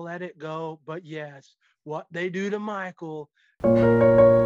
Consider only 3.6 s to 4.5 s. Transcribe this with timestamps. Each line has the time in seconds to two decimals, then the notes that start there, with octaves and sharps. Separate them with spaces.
3.64 A#2 A#3 F4 C#5
3.82 A#4
4.01 C#5
4.18 C#5